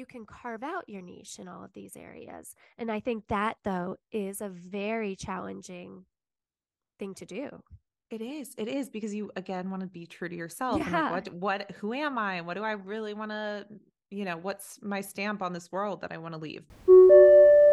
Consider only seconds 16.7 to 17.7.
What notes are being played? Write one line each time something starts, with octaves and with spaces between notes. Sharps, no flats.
F#4
D5